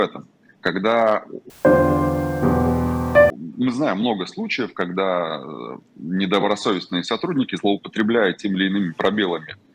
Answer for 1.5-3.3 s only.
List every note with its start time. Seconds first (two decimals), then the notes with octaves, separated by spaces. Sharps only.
1.65 E2 D3 G3 D4 F4 C5
2.42 E2 B2 G3
3.15 D5